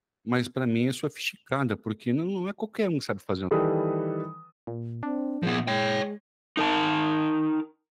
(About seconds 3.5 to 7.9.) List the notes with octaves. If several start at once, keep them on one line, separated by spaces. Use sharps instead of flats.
D#3 E3 G3 A4 B4 D#6
A#2
C4 D4
A#2 F3 B3 G#4
G#3 C#5 G5
D#4 A#4 A5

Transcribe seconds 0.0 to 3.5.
mas para mim é sofisticada, porque não, não é qualquer um que sabe fazer uma